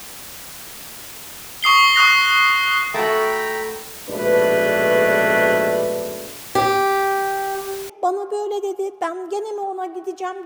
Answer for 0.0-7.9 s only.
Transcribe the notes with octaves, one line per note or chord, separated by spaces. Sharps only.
C#6 D#6 C7 G7
C#6 D#6 F#6 A#6
A3 F#4 G5 A#5 B5
A#1 G#2 B2 A3 D4 B4
G4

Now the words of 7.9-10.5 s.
bana böyle dedi, ben gene mi ona gideceğim,